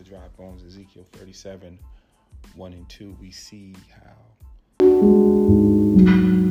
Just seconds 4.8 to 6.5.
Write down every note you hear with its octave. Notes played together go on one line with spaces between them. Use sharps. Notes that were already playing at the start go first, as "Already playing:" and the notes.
Already playing: D4 F#4
G#3
G#2
F#3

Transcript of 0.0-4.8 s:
dry bones, Ezekiel 37, 1 and 2, we see how